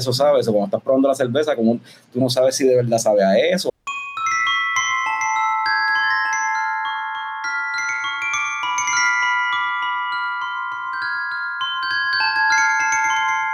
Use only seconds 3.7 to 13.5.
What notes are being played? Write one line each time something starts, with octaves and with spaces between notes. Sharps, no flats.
C#6 D#7
E6
C7
B6
C#6
C6 C7
A5
C7
E6
G6 G#6
G#6
C6
A6
A#6
A5
C7
F6
C#6
C#6
F6 B6
F6 C7
C#7
C#6
D7
D6 C#7
B5
C#7
C7
F6 B6
C7
B5
D6
B5
F6
C6
C6
G6
F6 G#6
F6
C6
G6
C6 G#6
G6
A5
G#6
F6 C7
C#7
A5 C7
C#7
C7
C6
C#7
C7